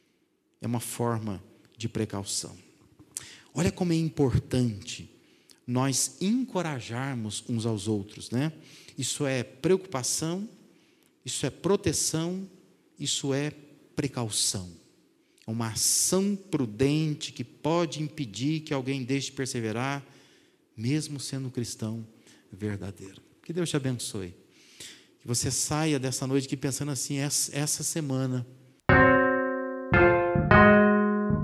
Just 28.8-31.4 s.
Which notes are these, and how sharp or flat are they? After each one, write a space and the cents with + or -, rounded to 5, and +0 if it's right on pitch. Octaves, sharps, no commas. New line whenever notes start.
C4 +0 F#4 +0 C#5 +10
F4 +0 A4 -15 C5 +0
G#3 +0 F#4 +0 D#5 +0